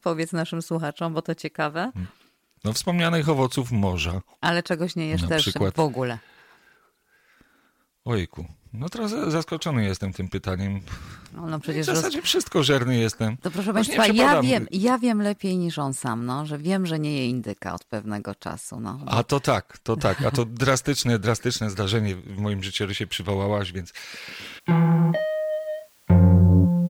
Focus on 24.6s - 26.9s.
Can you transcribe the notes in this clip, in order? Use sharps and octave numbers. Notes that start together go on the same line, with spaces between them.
E3 F3
D#5
F#2 F3